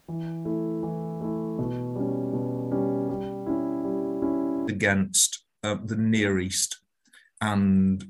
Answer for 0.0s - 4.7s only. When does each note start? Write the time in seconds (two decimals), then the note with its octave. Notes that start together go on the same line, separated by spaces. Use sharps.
0.08 E3
0.45 A3 E4
0.83 E3
1.21 A3 E4
1.59 B2
1.96 G3 C#4
2.33 B2
2.71 G3 C#4
3.09 G3
3.46 C#4 E4
3.84 G3
4.22 C#4 E4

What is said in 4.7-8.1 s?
against uh, the Near East and